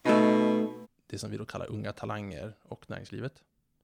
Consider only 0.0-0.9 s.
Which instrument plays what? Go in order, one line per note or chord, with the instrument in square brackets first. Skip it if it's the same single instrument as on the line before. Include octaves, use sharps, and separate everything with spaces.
[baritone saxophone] B2 [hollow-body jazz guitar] A3 D#4